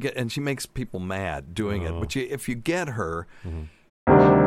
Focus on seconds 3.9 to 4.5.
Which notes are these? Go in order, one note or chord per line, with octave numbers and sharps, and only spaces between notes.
D2 C3 D#3 G3 D4